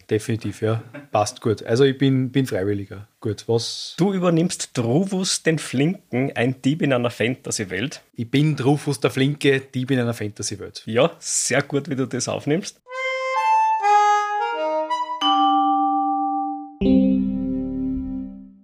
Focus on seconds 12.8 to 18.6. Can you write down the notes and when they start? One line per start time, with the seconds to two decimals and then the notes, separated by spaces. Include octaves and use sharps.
12.89 C5
13.36 A5
13.82 G#4
14.40 A#4
14.55 D#4
14.90 B5
15.21 D4 G5
16.81 D1 G3 C4